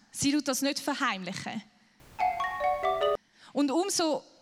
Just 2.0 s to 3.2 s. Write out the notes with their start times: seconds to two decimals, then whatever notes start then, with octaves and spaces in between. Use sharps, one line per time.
2.19 F5 F#5 G#5 A5
2.40 C#6 A#6
2.60 D5 F#5
2.83 G4 E5 F#5 D6
3.01 G#4 D5 D#6 F#7